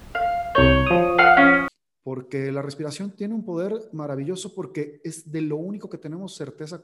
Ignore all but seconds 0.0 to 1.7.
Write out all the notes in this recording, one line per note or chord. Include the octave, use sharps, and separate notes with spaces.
F5
C2 C#5 G6
F3 D#6
F5 F#5 F6
C#4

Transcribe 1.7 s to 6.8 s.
porque la respiración tiene un poder maravilloso porque es de lo único que tenemos certeza